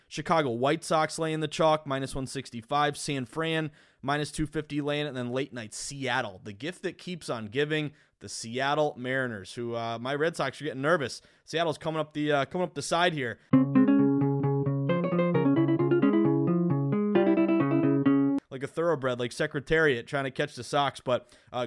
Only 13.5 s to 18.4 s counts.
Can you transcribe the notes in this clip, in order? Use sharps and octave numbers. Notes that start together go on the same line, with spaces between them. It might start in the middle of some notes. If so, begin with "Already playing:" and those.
C#3 C4
G#3 C4
C#4
C#3
C#3
C#3
C#3
F3 C5
C#5
F3
C5
C#3 A#4
C#4
C#3 E4
E4
C#3 F4
F4
G#3 C#4
E4
C#3
F3
C#3
G#3
G3 F4
E4
G3 E4
E4
C#3 C#4
E4
C#3
C#3 C#4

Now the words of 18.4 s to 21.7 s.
like a thoroughbred, like Secretariat, trying to catch the Sox. But uh,